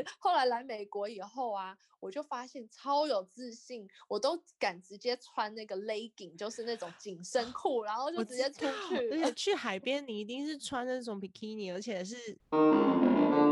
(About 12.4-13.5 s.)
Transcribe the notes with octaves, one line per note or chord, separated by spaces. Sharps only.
D#3
C#2
F2
E1
A#1
D3